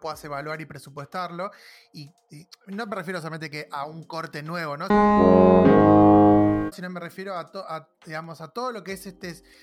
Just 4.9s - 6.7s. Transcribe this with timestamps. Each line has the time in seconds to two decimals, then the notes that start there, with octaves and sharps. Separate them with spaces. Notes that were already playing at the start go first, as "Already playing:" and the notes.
Already playing: G#3
5.18 F#2
5.65 G#2 D#3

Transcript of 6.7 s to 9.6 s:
Sino me refiero a, digamos, a todo lo que es este